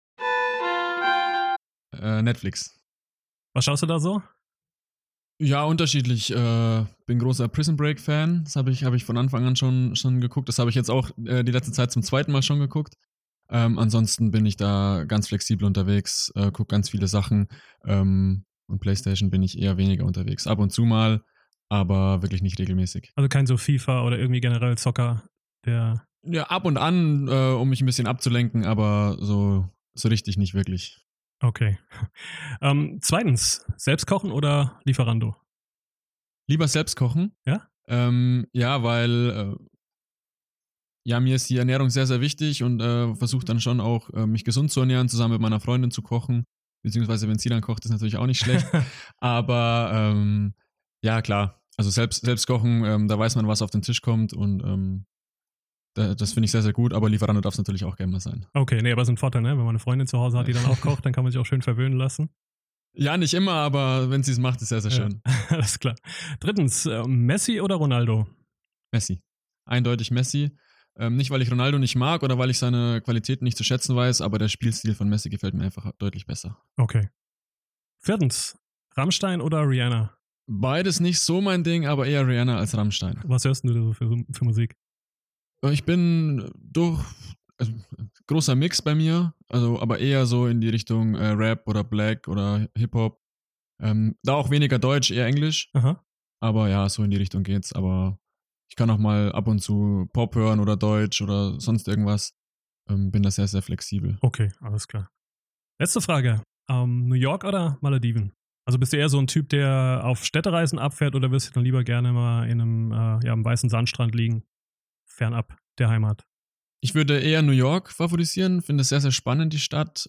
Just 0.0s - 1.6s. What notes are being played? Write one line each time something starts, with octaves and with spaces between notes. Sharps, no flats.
B4 A5
F4
F4 G5